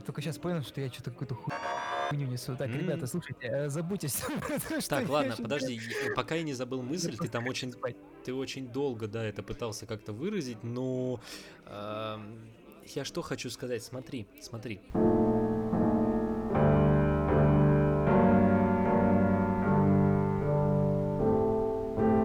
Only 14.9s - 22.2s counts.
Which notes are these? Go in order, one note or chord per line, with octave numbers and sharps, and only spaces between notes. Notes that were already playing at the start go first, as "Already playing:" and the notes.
A#1 A#2 A3 D#4
A#1 A#2 A3 D#4
D2 D3 G3
D2 D3 G3
G2 F#3 A#3
G2 F#3 A#3
G2 D3 G3
G2 D3 G3
A2 A3 C4 G4
A2 A3 C4 G4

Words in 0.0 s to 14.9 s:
только сейчас понял, что я что-то какую-то хуйню несу. Так, М. ребята, слушайте, э, забудьте. Так, ладно, подожди, пока я не забыл мысль, ты там очень, ты очень долго, да, это пытался как-то выразить, но эм, я что хочу сказать, смотри, смотри,